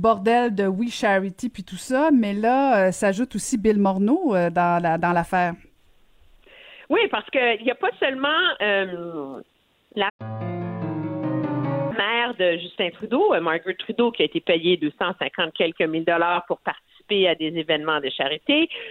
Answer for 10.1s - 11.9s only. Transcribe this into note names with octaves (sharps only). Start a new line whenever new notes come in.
A2
F3 F4
A2
D#3 E4
F#3
C3 D#4
C3 D4
D#3 C#4